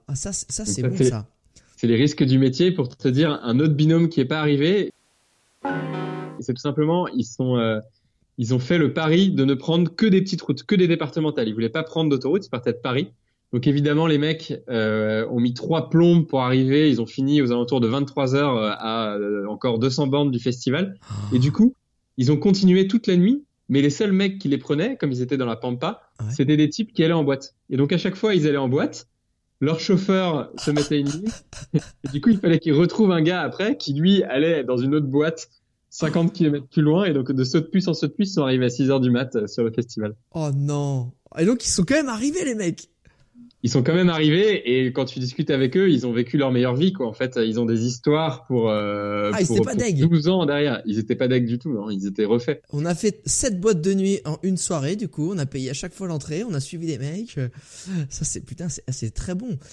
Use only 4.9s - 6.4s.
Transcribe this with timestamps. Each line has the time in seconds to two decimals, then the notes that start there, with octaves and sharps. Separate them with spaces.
5.65 F#2 D#3 G3 C4 C#4 F#6
5.93 F#3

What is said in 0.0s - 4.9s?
Ah, ça, c'est- ça c'est bon fait- ça. C'est les risques du métier pour te dire un autre binôme qui est pas arrivé.